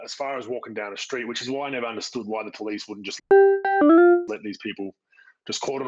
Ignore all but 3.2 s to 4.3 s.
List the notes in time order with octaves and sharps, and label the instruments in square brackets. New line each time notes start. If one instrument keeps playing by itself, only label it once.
[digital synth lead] G4
G4
D4
E4
F4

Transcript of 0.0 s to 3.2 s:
as far as walking down a street, which is why I never understood why the police wouldn't just